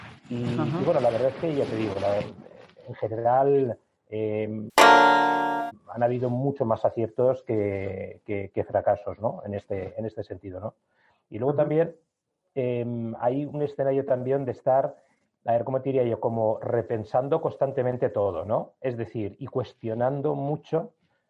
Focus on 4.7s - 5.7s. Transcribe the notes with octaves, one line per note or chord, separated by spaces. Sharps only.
D3 F#3 A#3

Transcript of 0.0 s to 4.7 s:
Y, bueno, la verdad es que ya te digo, en general eh,